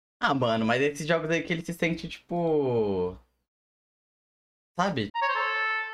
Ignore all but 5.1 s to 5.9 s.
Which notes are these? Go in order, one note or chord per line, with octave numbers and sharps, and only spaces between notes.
A#5
C#5
C5
A4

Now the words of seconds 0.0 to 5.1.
Ah, mano, mas esses jogos aí que ele se sente, tipo. Sabe?